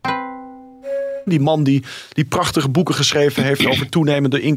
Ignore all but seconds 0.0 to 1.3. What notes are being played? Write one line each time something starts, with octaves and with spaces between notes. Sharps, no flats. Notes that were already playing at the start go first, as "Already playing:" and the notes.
C4 B4
C#5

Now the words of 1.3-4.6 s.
Die man die, die prachtige boeken geschreven heeft over toenemende